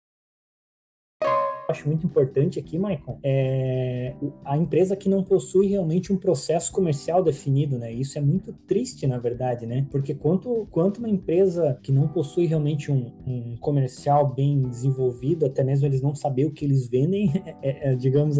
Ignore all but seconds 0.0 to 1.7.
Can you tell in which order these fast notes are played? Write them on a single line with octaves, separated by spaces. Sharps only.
D#5 C#5 C6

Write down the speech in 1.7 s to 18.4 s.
acho muito importante aqui, Maicon, é a empresa que não possui realmente um processo comercial definido, né? Isso é muito triste, na verdade, né? Porque quanto, quanto uma empresa que não possui realmente um, um comercial bem desenvolvido, até mesmo eles não saber o que eles vendem, é, é, é digamos